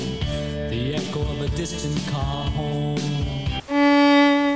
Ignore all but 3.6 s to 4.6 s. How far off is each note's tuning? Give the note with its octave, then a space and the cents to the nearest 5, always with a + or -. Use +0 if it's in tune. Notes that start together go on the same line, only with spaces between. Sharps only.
D4 -45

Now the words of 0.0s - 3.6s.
the echo of a distant car home.